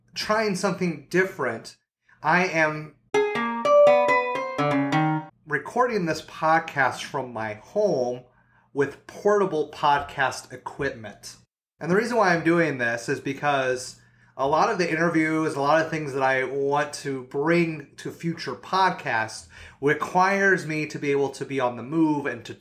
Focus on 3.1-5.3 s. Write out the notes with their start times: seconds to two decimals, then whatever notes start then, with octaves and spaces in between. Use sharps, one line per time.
3.14 G#4
3.35 A#3
3.65 D5
3.87 B3
4.08 B4
4.35 C5
4.58 D3
4.71 C#3
4.92 D#3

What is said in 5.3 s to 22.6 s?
recording this podcast from my home with portable podcast equipment. And the reason why I'm doing this is because a lot of the interviews, a lot of things that I want to bring to future podcasts requires me to be able to be on the move and to